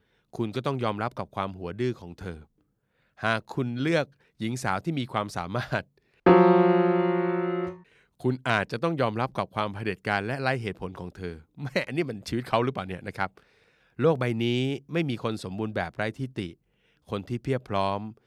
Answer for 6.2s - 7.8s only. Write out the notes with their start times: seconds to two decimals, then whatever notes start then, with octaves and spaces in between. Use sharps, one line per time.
6.26 F3 F#3